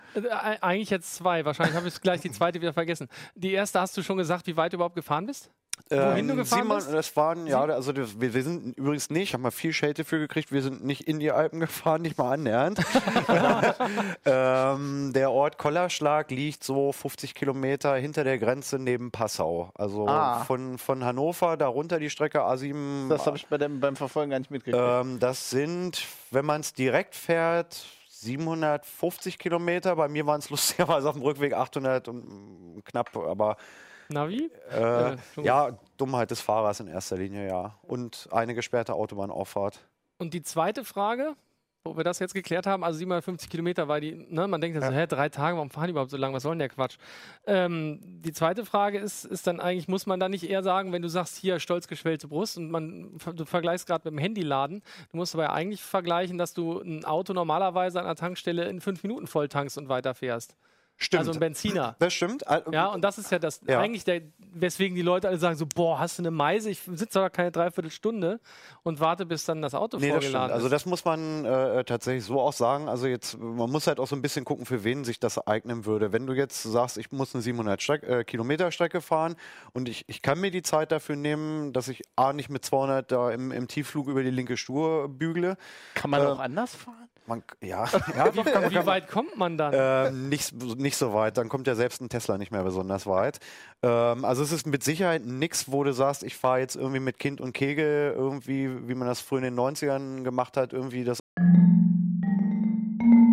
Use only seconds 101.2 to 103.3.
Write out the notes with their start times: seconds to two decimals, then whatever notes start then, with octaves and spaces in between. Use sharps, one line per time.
101.37 F3
101.46 G3
101.55 A3
102.23 G3
102.28 A3
102.39 A3
102.52 A3
102.64 A3
103.00 A#3
103.12 A3